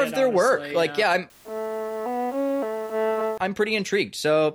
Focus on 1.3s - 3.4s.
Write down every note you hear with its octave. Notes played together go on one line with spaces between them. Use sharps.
A3
B3
C#4
A3
A3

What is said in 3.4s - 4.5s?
I'm pretty intrigued. So,